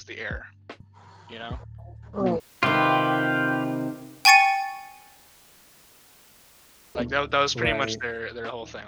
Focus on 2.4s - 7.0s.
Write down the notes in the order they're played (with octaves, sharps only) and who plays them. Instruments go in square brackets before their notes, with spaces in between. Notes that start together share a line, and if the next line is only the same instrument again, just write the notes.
[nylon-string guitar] C3 D#3 [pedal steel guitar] F4 G4 B4
[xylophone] G5 G#5 C#6 A6 C#7 D#7